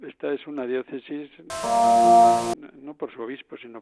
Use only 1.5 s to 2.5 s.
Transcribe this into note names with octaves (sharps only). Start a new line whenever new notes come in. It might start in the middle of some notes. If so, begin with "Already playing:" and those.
Already playing: C5 E5
G3 A#3
A#2
F3 A#3
A#2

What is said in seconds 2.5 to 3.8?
no por su obispo, sino